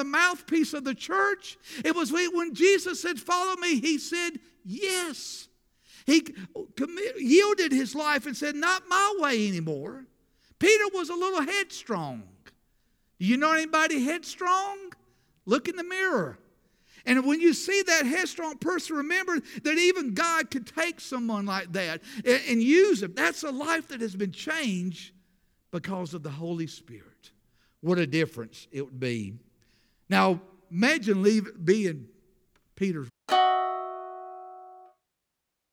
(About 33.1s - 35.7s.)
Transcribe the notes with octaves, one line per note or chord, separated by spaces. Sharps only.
F#4 D#5 E5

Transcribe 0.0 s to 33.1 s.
the mouthpiece of the church? It was when Jesus said, Follow me, he said, Yes. He yielded his life and said, Not my way anymore. Peter was a little headstrong. Do you know anybody headstrong? Look in the mirror. And when you see that headstrong person, remember that even God could take someone like that and, and use him. That's a life that has been changed because of the Holy Spirit. What a difference it would be. Now, imagine leave, being Peter's